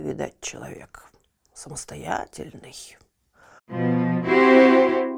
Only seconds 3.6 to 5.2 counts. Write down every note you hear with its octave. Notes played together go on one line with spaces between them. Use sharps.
B2 F3
C4 E4 F#4 G4 C5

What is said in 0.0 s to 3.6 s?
видать, человек, самостоятельный.